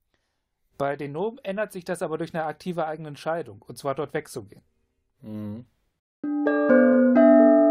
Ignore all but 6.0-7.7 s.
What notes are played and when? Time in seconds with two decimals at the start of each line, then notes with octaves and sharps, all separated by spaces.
6.24 D4
6.46 A4 D5
6.69 B3 C5
6.92 B3
7.16 D4 E5
7.40 A4